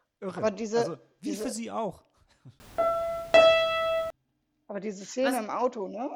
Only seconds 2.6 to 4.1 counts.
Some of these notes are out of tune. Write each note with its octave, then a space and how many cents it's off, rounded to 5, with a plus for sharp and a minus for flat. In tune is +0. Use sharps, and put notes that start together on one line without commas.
E5 +25
E5 -15